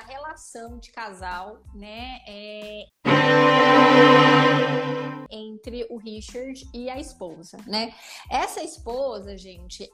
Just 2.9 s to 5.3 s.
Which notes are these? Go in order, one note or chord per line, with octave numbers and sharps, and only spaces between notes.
D3 C4 B4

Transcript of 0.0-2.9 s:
relação de casal, né, é,